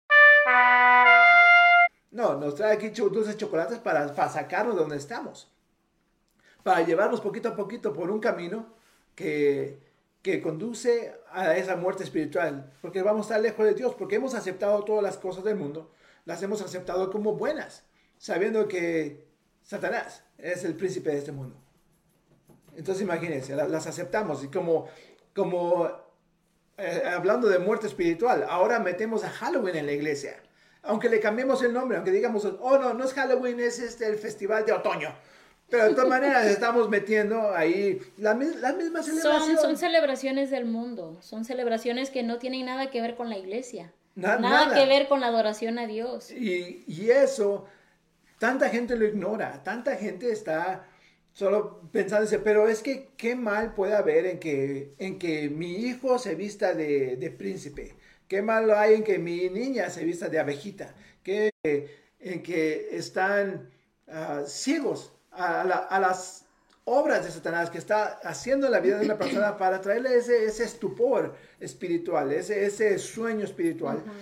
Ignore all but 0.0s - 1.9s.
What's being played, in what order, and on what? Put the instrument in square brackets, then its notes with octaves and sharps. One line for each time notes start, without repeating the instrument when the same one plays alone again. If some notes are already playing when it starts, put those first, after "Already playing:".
[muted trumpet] D5
B3
F5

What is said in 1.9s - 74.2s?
No, nos trae aquí dulces y chocolates para, para sacarnos de donde estamos. Para llevarnos poquito a poquito por un camino que conduce a esa muerte espiritual, porque vamos a estar lejos de Dios, porque hemos aceptado todas las cosas del mundo, las hemos aceptado como buenas, sabiendo que Satanás es el príncipe de este mundo. Entonces imagínense, las aceptamos y como, como eh, hablando de muerte espiritual, ahora metemos a Halloween en la iglesia. Aunque le cambiemos el nombre, aunque digamos, oh no, no es Halloween, es este el festival de otoño. Pero de todas maneras estamos metiendo ahí las mismas celebraciones. Son, celebraciones del mundo, son celebraciones que no tienen nada que ver con la iglesia. nada, que ver con la adoración a Dios. Y, y, eso, tanta gente lo ignora, tanta gente está solo pensándose, pero es que qué mal puede haber en que, en que mi hijo se vista de, de príncipe, qué mal hay en que mi niña se vista de abejita, ¿Qué, en que están uh, ciegos a, las obras de Satanás que está haciendo en la vida de una persona para traerle ese, ese estupor espiritual, ese, ese sueño espiritual,